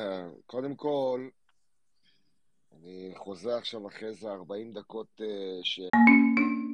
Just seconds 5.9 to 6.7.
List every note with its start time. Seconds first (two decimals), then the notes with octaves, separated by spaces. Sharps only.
5.93 A#3
6.07 C#4
6.37 D4